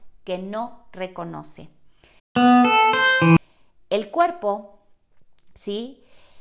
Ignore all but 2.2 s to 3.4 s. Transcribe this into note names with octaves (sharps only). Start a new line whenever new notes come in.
B3
A4
C5
E3